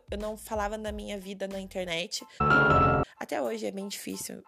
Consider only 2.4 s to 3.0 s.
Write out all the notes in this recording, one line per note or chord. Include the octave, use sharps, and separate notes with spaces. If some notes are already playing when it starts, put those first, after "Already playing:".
Already playing: D2 E6
C#3 F6
F1 E6